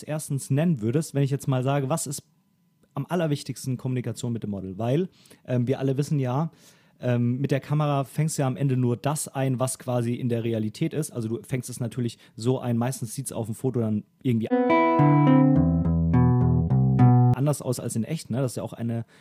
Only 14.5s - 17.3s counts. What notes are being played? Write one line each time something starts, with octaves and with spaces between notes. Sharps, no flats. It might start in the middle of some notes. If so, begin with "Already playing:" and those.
Already playing: B3 C4
E4
D3
C4
E2
E2
B2
E2
C2
B2